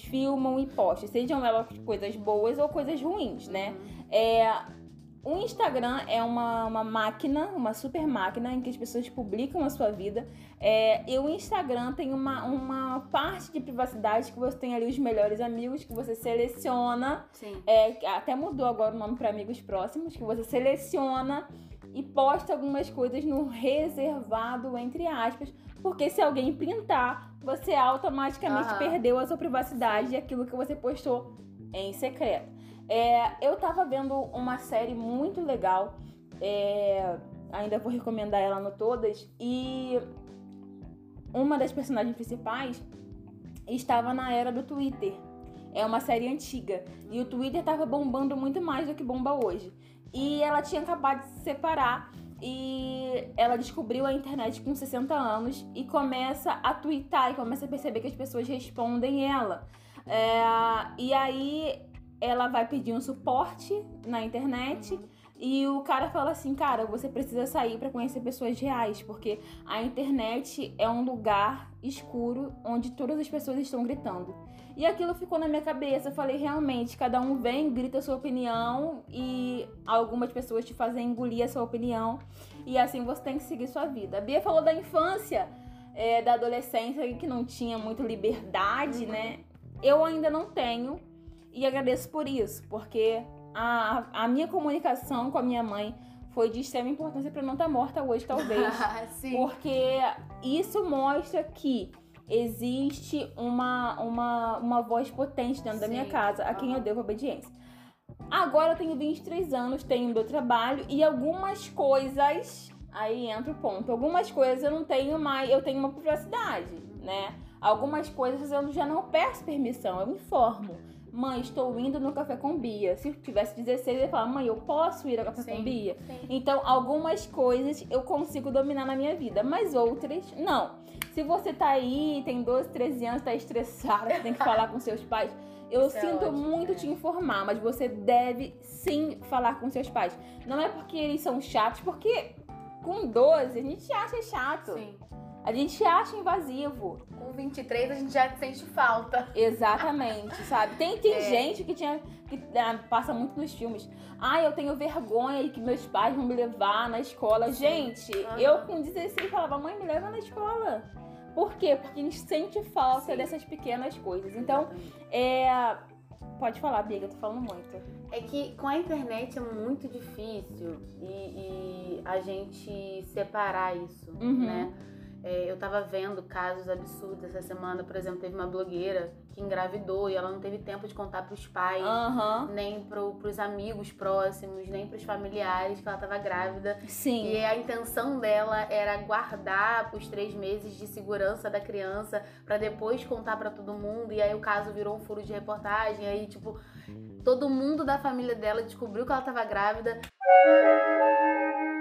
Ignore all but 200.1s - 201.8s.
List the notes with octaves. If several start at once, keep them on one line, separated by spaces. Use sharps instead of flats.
G5
C#5 F#5
D#4 E5
G#4 E5
D#4
C#5 A5
D#4
G#4 G#5
D#4 G#5